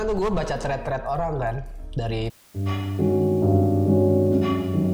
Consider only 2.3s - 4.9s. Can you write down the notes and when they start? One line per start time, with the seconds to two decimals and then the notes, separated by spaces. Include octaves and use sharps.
2.54 G2
2.98 D#3 G#3 C#4 F#4
3.42 G2
3.86 D#3 G#3 C#4 F#4
4.31 F#2
4.74 D#3 F#3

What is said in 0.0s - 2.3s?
tuh gue baca thread-thread orang kan dari